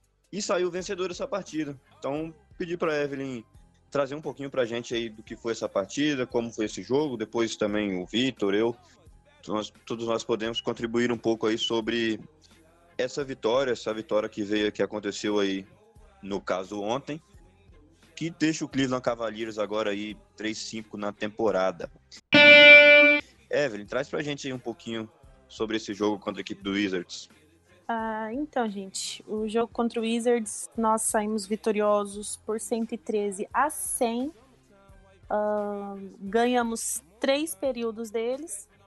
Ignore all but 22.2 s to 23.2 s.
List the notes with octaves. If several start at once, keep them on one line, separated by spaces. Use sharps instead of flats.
D4